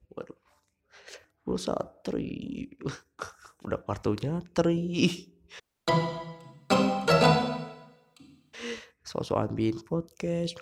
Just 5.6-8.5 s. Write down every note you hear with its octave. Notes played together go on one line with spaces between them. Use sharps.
E3 B5
G3 C4 C6 D#6
A#4 C#5 E5 A5
A3 B3 B4 F#5